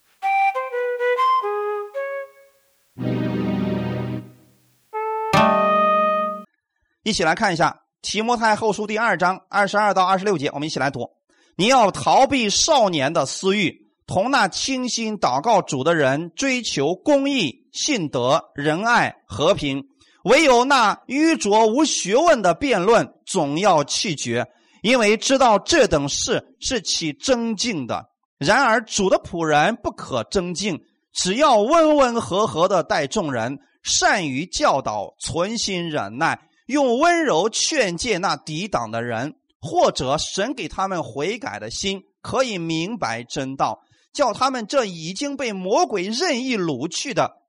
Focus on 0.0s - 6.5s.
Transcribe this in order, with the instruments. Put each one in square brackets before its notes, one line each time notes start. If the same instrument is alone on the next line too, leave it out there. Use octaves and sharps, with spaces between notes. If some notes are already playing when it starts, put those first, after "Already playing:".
[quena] G5
C5
B4
B4
C6
G#4
C#5
[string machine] F2 B2 G3 D#4
[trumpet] A4
[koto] G3 A3 [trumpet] D#5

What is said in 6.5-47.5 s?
一起来看一下《提摩太后书第二章二十二到二十六节，我们一起来读。你要逃避少年的私欲，同那清心祷告主的人追求公义、信德、仁爱、和平。唯有那愚拙无学问的辩论，总要弃绝，因为知道这等事是起争竞的。然而主的仆人不可争竞，只要温温和和的待众人，善于教导，存心忍耐，用温柔劝诫那抵挡的人，或者神给他们悔改的心，可以明白真道，叫他们这已经被魔鬼任意掳去的。